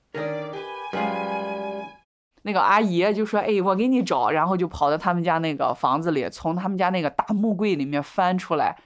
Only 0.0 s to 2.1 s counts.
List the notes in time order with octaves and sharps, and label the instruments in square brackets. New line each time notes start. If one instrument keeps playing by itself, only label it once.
[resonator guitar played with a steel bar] D3 D#3 C#4 [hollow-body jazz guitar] A#4 D#5 [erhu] D5
[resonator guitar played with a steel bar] G4 B4 [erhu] G#5
[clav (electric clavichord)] F#2 F4 [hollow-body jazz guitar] G3 G#3 [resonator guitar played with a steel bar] B4